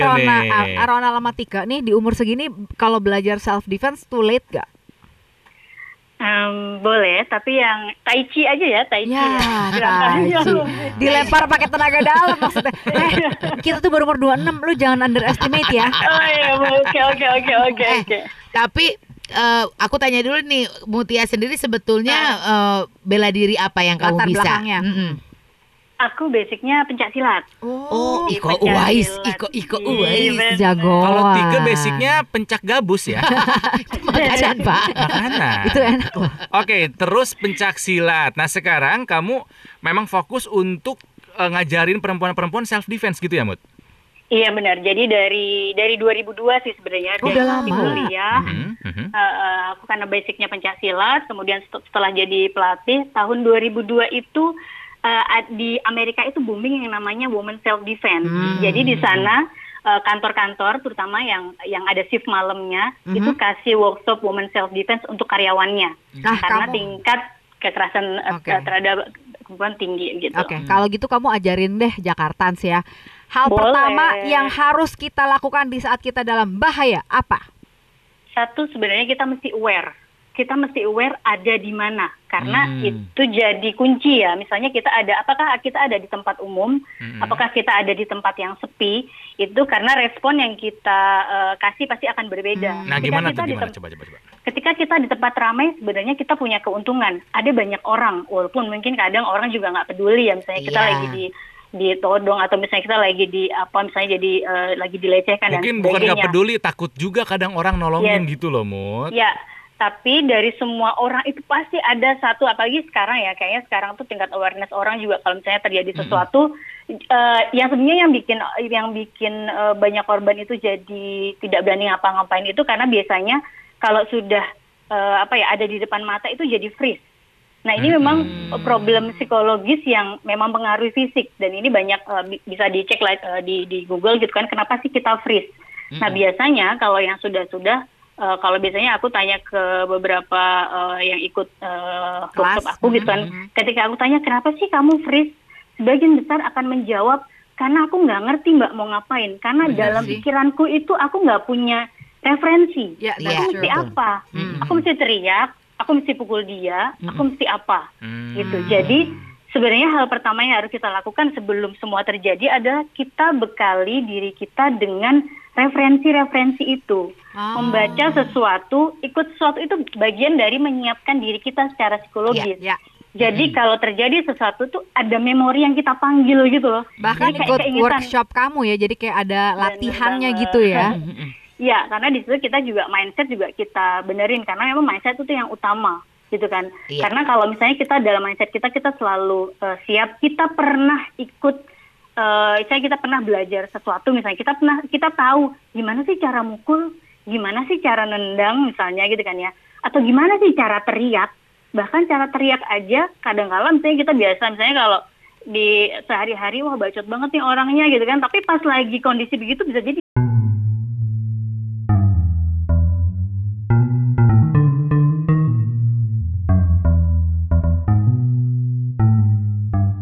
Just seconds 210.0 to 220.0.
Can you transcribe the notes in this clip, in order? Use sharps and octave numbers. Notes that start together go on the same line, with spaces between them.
B2
A#2
A2
G#2
A2
A#2
A2
G#2
G2
E2
E2
F2
F#2
G2
G#2
A#2
B2
A#2
A2
D#3
D3
C#3
D3
D3
D#3
D#3
A#2
A2
A#2
A2
E2
F#2
F2
F#2
F2
E2
E2
E2
E2
G#2
B2
A2
G#2
G2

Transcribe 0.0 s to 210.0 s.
Rona, nih. ah, Rona sama Tika nih di umur segini kalau belajar self defense too late gak? Em, boleh, tapi yang tai chi aja ya, tai chi. Ya, tai chi. Dilempar pakai tenaga dalam maksudnya. Eh, kita tuh baru umur 26, lu jangan underestimate ya. Oh iya, oke oke oke oke Eh, oke. Tapi eh, aku tanya dulu nih, Mutia sendiri sebetulnya eh, bela diri apa yang kamu Latar bisa? belakangnya. Mm-mm. Aku basicnya pencak silat. Oh, Di Iko pencak Uwais. Iko Iko Iya, Uwais. Jago. Kalau Tika basicnya pencak gabus ya. Makanan, Pak. Makanan. Itu enak loh. Oke, terus pencak silat. Nah, sekarang kamu memang fokus untuk eh, ngajarin perempuan-perempuan self defense gitu ya, Mut? Iya benar. Jadi dari dari 2002 sih sebenarnya Oh, dari udah lama. kuliah. Mhm, mhm. Eh, eh, aku karena basicnya pencak silat, kemudian set- setelah jadi pelatih tahun 2002 itu eh, ad- di Amerika itu booming yang namanya women self defense. Hmm. Jadi di sana eh, kantor-kantor terutama yang yang ada shift malamnya Mhm. itu kasih workshop women self defense untuk karyawannya Nah, karena kamu- tingkat kekerasan eh, Oke. terhadap perempuan tinggi gitu. Oke, kalau gitu kamu ajarin deh Jakartans ya. Hal Boleh. pertama yang harus kita lakukan di saat kita dalam bahaya apa? Satu sebenarnya kita mesti aware. Kita mesti aware ada di mana karena Hmm. itu jadi kunci ya. Misalnya kita ada apakah kita ada di tempat umum, Mhm. apakah kita ada di tempat yang sepi, itu karena respon yang kita eh, kasih pasti akan berbeda. Nah, Ketika gimana kita tuh di gimana? Coba coba coba. Ketika kita di tempat ramai sebenarnya kita punya keuntungan. Ada banyak orang walaupun mungkin kadang orang juga nggak peduli ya misalnya kita Iya. lagi di ditodong atau misalnya kita lagi di apa misalnya jadi eh, lagi dilecehkan Mungkin dan bukan nggak peduli, takut juga kadang orang nolongin Yes. gitu loh, Mut. Ya, tapi dari semua orang itu pasti ada satu, apalagi sekarang ya, kayaknya sekarang tuh tingkat awareness orang juga kalau misalnya terjadi sesuatu, eh, yang sebenarnya yang bikin yang bikin eh, banyak korban itu jadi tidak berani ngapa-ngapain itu karena biasanya kalau sudah eh, apa ya ada di depan mata itu jadi freeze. Nah ini memang problem psikologis yang memang mengaruhi fisik dan ini banyak bi- bisa dicek eh, di di Google gitu kan kenapa sih kita freeze? Nah biasanya kalau yang sudah-sudah eh, kalau biasanya aku tanya ke beberapa eh, yang ikut eh, Kelas. workshop aku gitu kan, ketika aku tanya kenapa sih kamu freeze, sebagian besar akan menjawab karena aku nggak ngerti mbak mau ngapain, karena Benar dalam sih. pikiranku itu aku nggak punya referensi, Ya, Iya, aku mesti betul. apa, Mm. aku mesti teriak, aku mesti pukul dia, aku mesti apa, Hmm. gitu. Jadi sebenarnya hal pertama yang harus kita lakukan sebelum semua terjadi adalah kita bekali diri kita dengan referensi-referensi itu. Ah. Membaca sesuatu, ikut sesuatu itu bagian dari menyiapkan diri kita secara psikologis. Ya, Jadi kalau terjadi sesuatu tuh ada memori yang kita panggil gitu loh. bahkan Jadi ikut keingetan. workshop kamu ya, jadi kayak ada latihannya banget. gitu ya. Ya, karena di situ kita juga mindset juga kita benerin karena memang mindset itu yang utama gitu kan. Iya. Karena kalau misalnya kita dalam mindset kita kita selalu eh, siap, kita pernah ikut eh saya kita pernah belajar sesuatu misalnya kita pernah kita tahu gimana sih cara mukul, gimana sih cara nendang misalnya gitu kan ya. Atau gimana sih cara teriak? Bahkan cara teriak aja kadang-kala misalnya kita biasa misalnya kalau di sehari-hari wah bacot banget nih orangnya gitu kan tapi pas lagi kondisi begitu bisa jadi